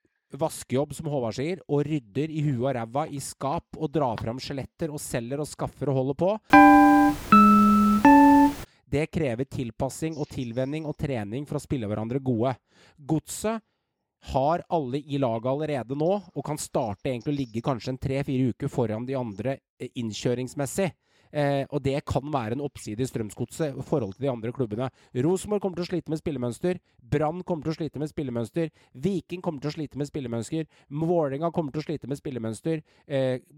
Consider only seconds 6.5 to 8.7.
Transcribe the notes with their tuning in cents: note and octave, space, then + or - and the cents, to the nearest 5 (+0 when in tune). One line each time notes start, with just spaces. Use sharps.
D4 +0 G5 +20 B5 +30
G#3 +0 E6 +0
C#4 +25 A5 +0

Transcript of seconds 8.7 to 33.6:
det krever tilpassing og tilvenning og trening for å spille hverandre gode. Godset har alle i laget allerede nå, og kan starte egentlig å ligge kanskje en tre-fire uker foran de andre eh, innkjøringsmessig. Eh, og det kan være en oppside i Strømsgodset i forhold til de andre klubbene. Rosenborg kommer til å slite med spillemønster. Brann kommer til å slite med spillemønster. Viking kommer til å slite med spillemønster. Vålerenga kommer til å slite med spillemønster. Eh,